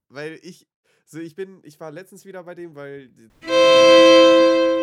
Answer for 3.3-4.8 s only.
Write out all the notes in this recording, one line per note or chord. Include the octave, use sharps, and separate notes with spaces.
E4 C5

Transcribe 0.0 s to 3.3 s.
Weil ich, so ich bin, ich war letztens wieder bei dem, weil,